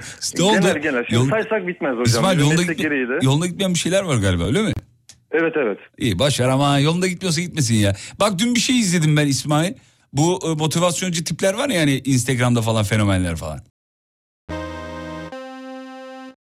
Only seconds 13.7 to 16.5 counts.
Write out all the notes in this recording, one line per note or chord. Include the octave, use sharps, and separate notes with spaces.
E2 D#4 C5
C4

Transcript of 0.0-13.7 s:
ne oldu? Genel genel. Şimdi Yol- saysak bitmez hocam. İsmail meslek gitme, yolunda gitmeyen bir şeyler var galiba öyle mi? Evet evet. İyi başar ama yolunda gitmiyorsa gitmesin ya. Bak dün bir şey izledim ben İsmail. Bu e, motivasyoncu tipler var ya hani Instagram'da falan fenomenler falan.